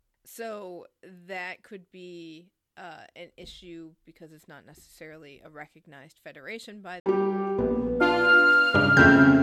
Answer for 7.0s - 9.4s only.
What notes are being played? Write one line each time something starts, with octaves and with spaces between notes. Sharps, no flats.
G3 G4
A#1 B3
D4 F4 F6
G2 C#3 D4
F2 C#3 A3 C4 C#4 E5 G6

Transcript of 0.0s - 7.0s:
So that could be uh, an issue because it's not necessarily a recognized federation by